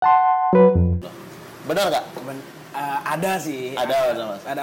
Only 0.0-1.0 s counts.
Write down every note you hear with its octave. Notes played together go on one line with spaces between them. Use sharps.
F#5 A5 C6
F#3 B4
F2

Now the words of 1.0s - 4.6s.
loh benar nggak Ben- eh, ada sih. Ada, ada, Mas. Ada